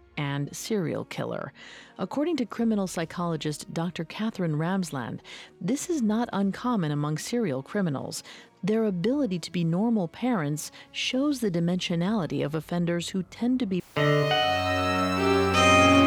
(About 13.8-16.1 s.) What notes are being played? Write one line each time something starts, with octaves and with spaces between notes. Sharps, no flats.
D3 D#5
F#2 F#5 E6
G4
A#2 C4 C#4 D#5